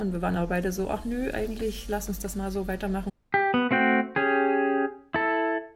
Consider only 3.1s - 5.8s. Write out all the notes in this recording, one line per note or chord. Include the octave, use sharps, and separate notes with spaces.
G4
B3
A3 C4 F#4 G5
C#4 G4 G#4
E4 A4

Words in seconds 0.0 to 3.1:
Und wir waren aber beide so, ach nö, eigentlich lass uns das mal so weitermachen.